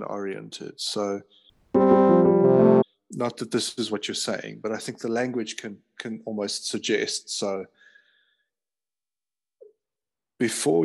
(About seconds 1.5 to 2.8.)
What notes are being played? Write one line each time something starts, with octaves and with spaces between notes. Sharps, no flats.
G3 C4
G3
F3
G3
C3
A3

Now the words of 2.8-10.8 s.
not that this is what you're saying, but I think the language can can almost suggest so before